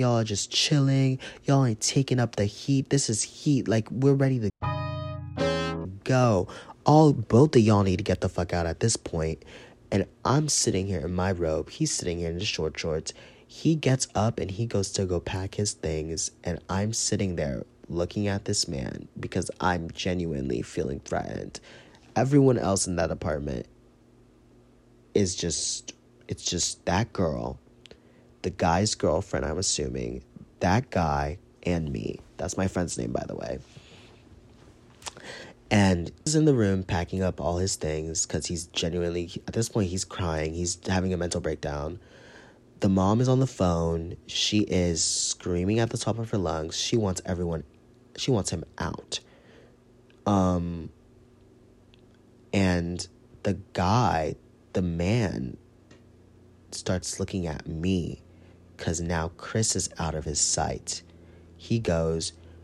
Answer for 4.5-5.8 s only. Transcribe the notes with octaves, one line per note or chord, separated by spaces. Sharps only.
F#2 B2 D3 D#5 G#5 B5 D#6
E2 E3 C4 C#4 G#4 C#5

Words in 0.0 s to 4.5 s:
Y'all are just chilling. Y'all ain't taking up the heat. This is heat. Like, we're ready to